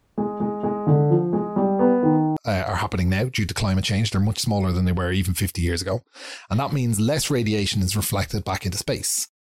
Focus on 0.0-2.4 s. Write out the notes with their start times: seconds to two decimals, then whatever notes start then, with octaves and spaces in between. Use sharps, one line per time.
0.18 G#3
0.40 G#3
0.63 G#3
0.87 D3
1.10 F3
1.33 G#3
1.56 G3
1.79 B3
2.03 D#3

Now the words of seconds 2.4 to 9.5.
uh, are happening now due to climate change. They're much smaller than they were even 50 years ago. And that means less radiation is reflected back into space.